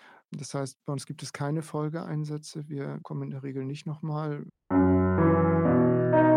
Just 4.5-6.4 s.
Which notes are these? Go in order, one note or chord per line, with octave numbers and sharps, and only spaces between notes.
F#2
E3
B2
D#4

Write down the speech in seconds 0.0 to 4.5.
Das heißt, bei uns gibt es keine Folgeeinsätze. Wir kommen in der Regel nicht nochmal.